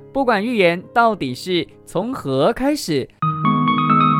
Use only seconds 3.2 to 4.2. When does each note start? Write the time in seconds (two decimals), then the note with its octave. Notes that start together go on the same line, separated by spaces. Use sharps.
3.22 D#3 D#6
3.44 G#3 B3 C#6
3.67 D#3 C#6
3.78 D#6
3.89 G#3 B3 E6
4.01 D#6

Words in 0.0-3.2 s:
不管寓言到底是从何开始。